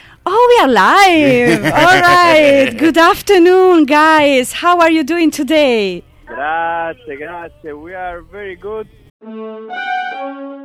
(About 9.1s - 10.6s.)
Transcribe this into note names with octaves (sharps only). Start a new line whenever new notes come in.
A3
F#5 G5
C#4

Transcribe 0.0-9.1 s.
Oh, we are live. All right. Good afternoon, guys. How are you doing today? Grazie, grazie. We are very good